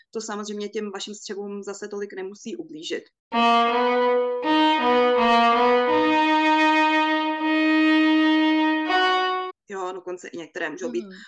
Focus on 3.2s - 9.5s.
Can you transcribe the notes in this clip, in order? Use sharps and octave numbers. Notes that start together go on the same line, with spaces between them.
A#3
B3
D#4
B3
A#3
B3
D#4
D#4
F#4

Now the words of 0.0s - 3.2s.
to samozřejmě těm vašim střevům zase tolik nemusí ublížit.